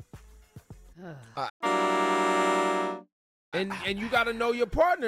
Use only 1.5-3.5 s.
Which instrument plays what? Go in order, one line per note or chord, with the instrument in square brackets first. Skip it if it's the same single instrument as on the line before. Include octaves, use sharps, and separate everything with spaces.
[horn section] F#3 G3 A#3 D4 E4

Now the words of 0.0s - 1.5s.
Ah.